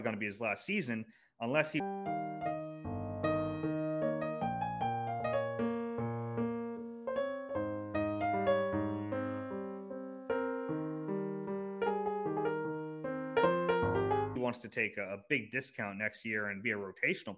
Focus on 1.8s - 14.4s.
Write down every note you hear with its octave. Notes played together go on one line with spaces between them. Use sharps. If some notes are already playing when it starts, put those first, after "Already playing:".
Already playing: G3 G5
D#3 F5
F5
D#3 D#5
G1
D#3 D#5
D#3
A#3 C#5
D#5
A#1 G5
G#5
A#2 G5
F5
A#2 D#5
C#5
A#3
A#2
A#3
A#3
C5
C4 C#5
C#5
G#2 C5
G#2 D#5
F5
G3
C#5
G#2
C4
G3
C4
C4 A#4
D#3
G3
G3
A#4
G3 G#4
G#4
D#3 G4
G#4
A#4
D#3
C4
A#4
F3 C5
A#4
G#1
G4
G#4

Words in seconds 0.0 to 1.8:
going to be his last season unless he